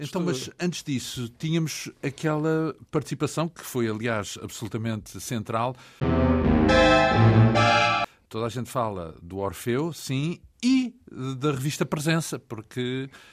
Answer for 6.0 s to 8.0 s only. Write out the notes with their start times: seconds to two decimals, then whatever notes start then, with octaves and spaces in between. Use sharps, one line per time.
6.01 E2 C3
6.41 G#1 D#2
6.68 C5 E5 G5 G#5 E6 A6
7.11 A#1 A2
7.55 D5 F5 G5 G#5 D6 E6